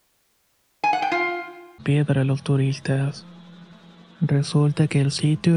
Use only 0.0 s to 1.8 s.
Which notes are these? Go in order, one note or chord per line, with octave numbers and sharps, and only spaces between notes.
G#5
F#5
G5
F4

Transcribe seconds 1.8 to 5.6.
piedra a los turistas. Resulta que el sitio